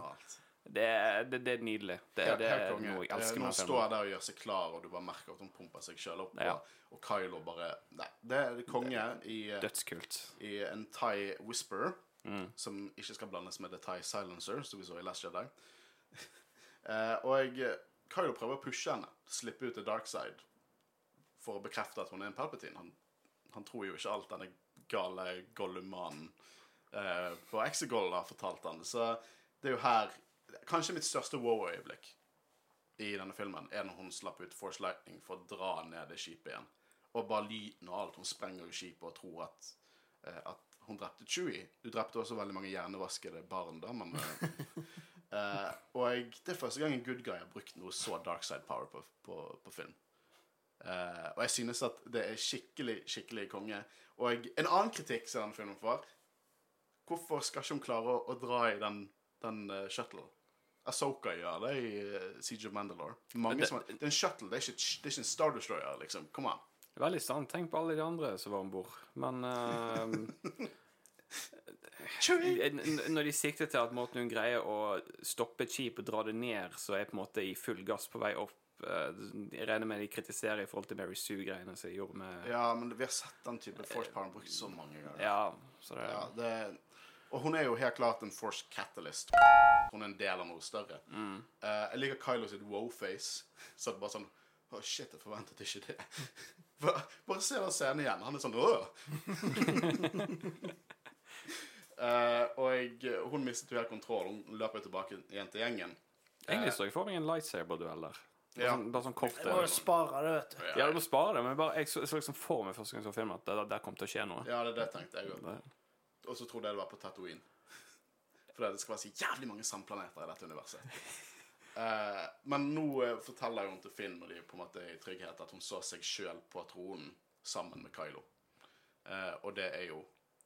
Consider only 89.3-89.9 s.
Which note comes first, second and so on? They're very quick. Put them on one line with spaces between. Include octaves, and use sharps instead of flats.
F5 F6 G#5 A5